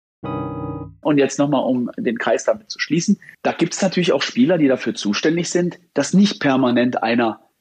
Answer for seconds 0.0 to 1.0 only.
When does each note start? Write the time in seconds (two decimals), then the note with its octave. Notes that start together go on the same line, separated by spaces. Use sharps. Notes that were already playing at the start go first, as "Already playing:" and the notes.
0.23 C2 G2 D#3 C#4 B5 D#6